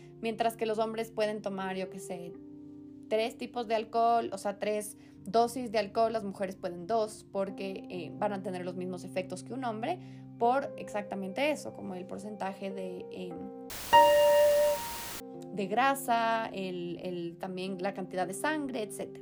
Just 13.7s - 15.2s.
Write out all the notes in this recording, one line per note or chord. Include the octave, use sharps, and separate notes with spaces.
D5 A#5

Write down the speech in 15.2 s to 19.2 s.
de grasa, el, también la cantidad de sangre, etc.